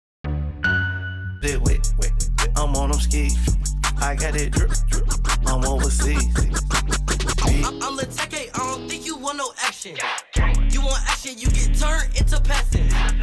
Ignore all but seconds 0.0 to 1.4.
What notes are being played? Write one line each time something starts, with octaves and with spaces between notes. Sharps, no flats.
D2
F#2 F#6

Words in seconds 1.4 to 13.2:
that wet, skis. I got it. I'm overseas. I'm, I'm Lateke, I don't think you want no action. You want action, you get turned into passing.